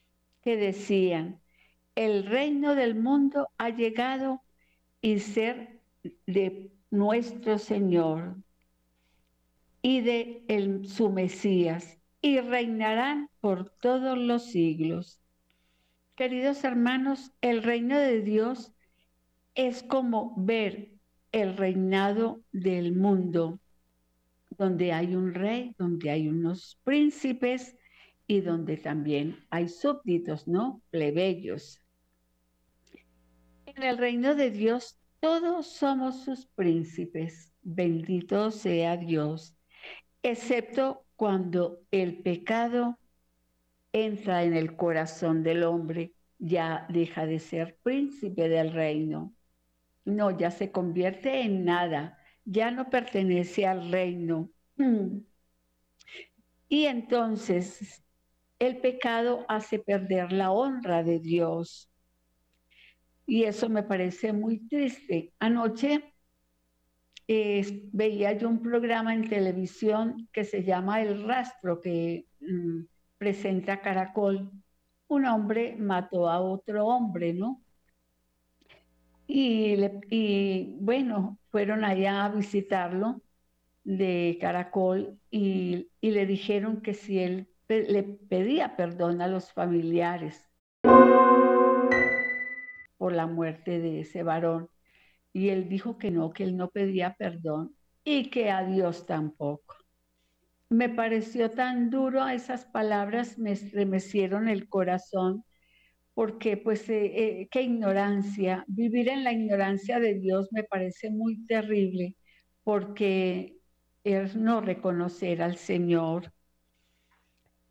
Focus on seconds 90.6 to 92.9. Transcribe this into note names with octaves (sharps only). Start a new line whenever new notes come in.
B3 C4 F#4 C5
B6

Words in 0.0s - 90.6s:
que decían, el reino del mundo ha llegado y ser de nuestro Señor y de su Mesías y reinarán por todos los siglos. Queridos hermanos, el reino de Dios es como ver el reinado del mundo, donde hay un rey, donde hay unos príncipes y donde también hay súbditos, ¿no? Plebeyos. En el reino de Dios todos somos sus príncipes, bendito sea Dios, excepto cuando el pecado entra en el corazón del hombre, ya deja de ser príncipe del reino. No, ya se convierte en nada, ya no pertenece al reino. Mm. Y entonces el pecado hace perder la honra de Dios. Y eso me parece muy triste. Anoche veía yo un programa en televisión que se llama El Rastro, que mm, presenta Caracol. Un hombre mató a otro hombre, ¿no? Y, bueno, fueron allá a visitarlo de Caracol y, le dijeron que si él le pedía perdón a los familiares